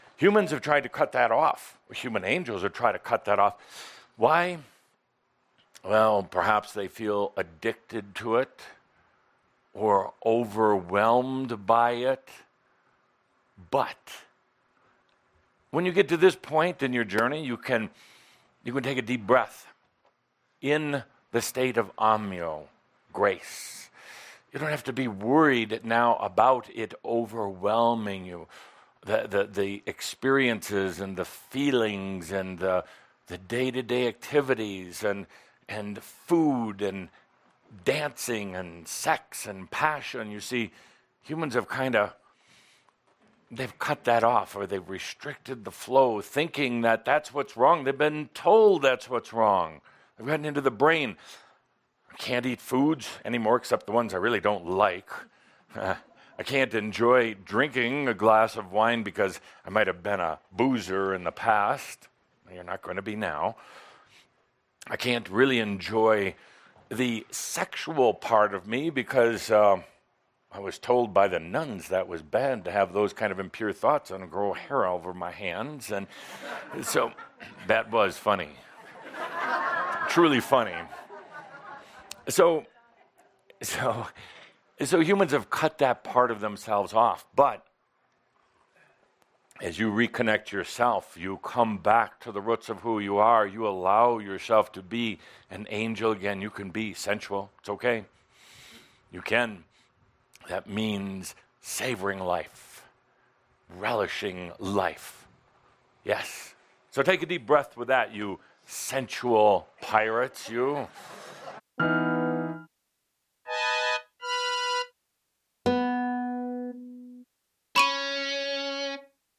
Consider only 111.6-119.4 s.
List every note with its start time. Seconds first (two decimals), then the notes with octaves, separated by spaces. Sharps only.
111.80 E3 B3 D#4 F6
113.47 B4 D#5 G#5 A5
114.22 B4 B5 F6
115.66 B3
117.76 C#4 B5 C#6 D#7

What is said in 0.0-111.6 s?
Humans have tried to cut that off. Human angels have tried to cut that off. Why? Well, perhaps they feel addicted to it or overwhelmed by it. But when you get to this point in your journey, you can, you can take a deep breath in the state of ahmyo, grace. You don't have to be worried now about it overwhelming you. The, the, the experiences and the feelings and the, the day-to-day activities and, and food and dancing and sex and passion. You see, humans have kind of they've cut that off or they've restricted the flow, thinking that that's what's wrong. They've been told that's what's wrong. They've gotten into the brain. I can't eat foods anymore except the ones I really don't like. I can't enjoy drinking a glass of wine because I might have been a boozer in the past. You're not going to be now. I can't really enjoy the sexual part of me because uh, I was told by the nuns that was bad to have those kind of impure thoughts and grow hair over my hands. And so that was funny. Truly funny. So, so, so humans have cut that part of themselves off. But as you reconnect yourself, you come back to the roots of who you are. You allow yourself to be an angel again. You can be sensual. It's okay. You can. That means savoring life, relishing life. Yes. So take a deep breath with that, you sensual pirates, you.